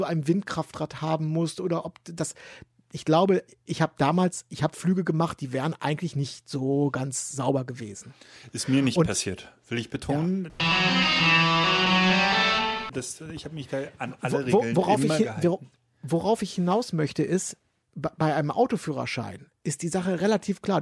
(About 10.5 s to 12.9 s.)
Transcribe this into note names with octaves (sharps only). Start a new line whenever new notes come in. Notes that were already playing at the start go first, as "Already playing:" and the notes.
E3
F#3
C4
D#4
E3
F#3
F#3
G3
A3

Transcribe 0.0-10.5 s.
einem Windkraftrad haben musst oder ob das ich glaube, ich habe damals, ich habe Flüge gemacht, die wären eigentlich nicht so ganz sauber gewesen. Ist mir nicht Und, passiert. Will ich betonen, ja.